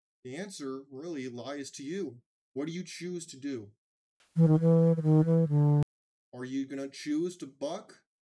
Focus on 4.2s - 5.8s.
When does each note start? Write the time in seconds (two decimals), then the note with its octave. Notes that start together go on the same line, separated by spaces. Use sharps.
4.36 E3
4.48 D#3
4.60 E3
4.97 E3
5.03 D#3
5.25 E3
5.48 D3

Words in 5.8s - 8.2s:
Are you going to choose to buck?